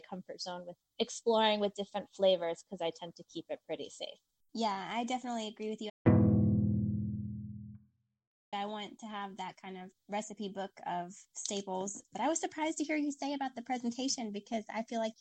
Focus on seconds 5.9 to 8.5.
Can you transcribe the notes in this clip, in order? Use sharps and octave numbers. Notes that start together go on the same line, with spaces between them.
F2 G#2 B2 E3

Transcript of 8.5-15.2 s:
I want to have that kind of recipe book of staples. But I was surprised to hear you say about the presentation because I feel like